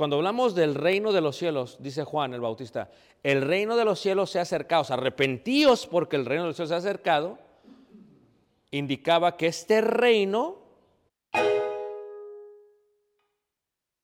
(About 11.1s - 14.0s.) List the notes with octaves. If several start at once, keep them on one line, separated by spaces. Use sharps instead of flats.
G#4 B4 C#5 D#5 F5 G#5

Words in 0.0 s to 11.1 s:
cuando hablamos del reino de los cielos, dice Juan el Bautista, el reino de los cielos se ha acercado, o sea, arrepentíos porque el reino de los cielos se ha acercado, indicaba que este reino